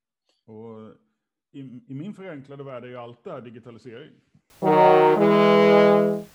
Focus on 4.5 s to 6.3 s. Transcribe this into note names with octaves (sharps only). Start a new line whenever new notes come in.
D#3 F#3
E3 G#3